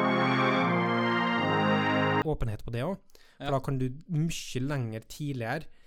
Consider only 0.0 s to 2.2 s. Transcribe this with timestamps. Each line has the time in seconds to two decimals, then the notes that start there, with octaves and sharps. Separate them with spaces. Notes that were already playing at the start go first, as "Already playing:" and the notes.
Already playing: C3 F3 G#3 C4 C#6
0.19 D6
0.58 A#2 F3 A#3 C6
0.97 A#5
1.35 G#2 D#3 G#3 C4 A#5